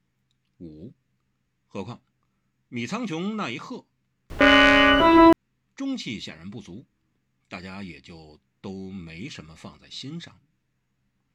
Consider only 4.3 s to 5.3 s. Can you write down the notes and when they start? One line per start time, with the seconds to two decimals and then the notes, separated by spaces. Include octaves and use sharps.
4.41 G#3 C#4 D5 F#6
4.99 E4